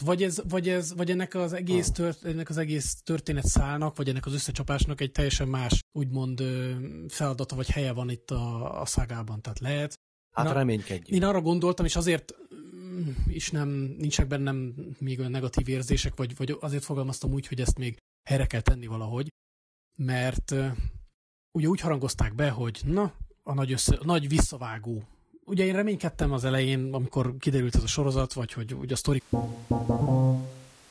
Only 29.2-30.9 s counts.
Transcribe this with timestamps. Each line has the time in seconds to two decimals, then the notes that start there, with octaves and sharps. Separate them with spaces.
29.33 A#2
29.71 A#2
29.89 A#2
30.01 D3
30.07 C3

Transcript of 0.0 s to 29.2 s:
Vagy, ez, vagy, ez, vagy ennek, az egész ah. tört, ennek az egész történet szálnak, vagy ennek az összecsapásnak egy teljesen más, úgymond feladata, vagy helye van itt a, a szágában, tehát lehet. Hát Na, reménykedjünk. Én arra gondoltam, és azért mm, is nem, nincsenek bennem még olyan negatív érzések, vagy, vagy azért fogalmaztam úgy, hogy ezt még helyre kell tenni valahogy, mert ugye úgy harangozták be, hogy na, a nagy, össze, a nagy visszavágó ugye én reménykedtem az elején, amikor kiderült ez a sorozat, vagy hogy ugye a sztori